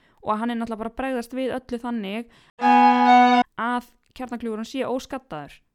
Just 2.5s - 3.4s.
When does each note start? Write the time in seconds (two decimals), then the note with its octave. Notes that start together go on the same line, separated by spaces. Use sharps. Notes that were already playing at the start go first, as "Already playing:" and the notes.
2.61 B3 G#5
3.06 F#5